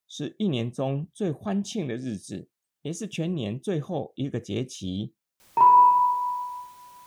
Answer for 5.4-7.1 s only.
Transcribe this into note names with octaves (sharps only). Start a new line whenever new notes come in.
A#5 B5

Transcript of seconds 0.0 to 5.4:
是一年中最欢庆的日子，也是全年最后一个节期。